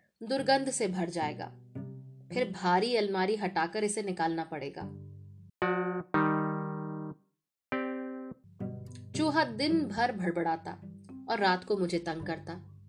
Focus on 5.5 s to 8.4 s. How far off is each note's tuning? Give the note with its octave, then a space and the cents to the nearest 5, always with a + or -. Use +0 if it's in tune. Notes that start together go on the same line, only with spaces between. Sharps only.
F3 +45 F#4 +0 D5 +0
D#3 -5 G3 +0 D#4 +0
C4 -15 G4 +5 D5 +0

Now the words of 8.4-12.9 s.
चूहा दिन भर भड़बड़ाता और रात को मुझे तंग करता।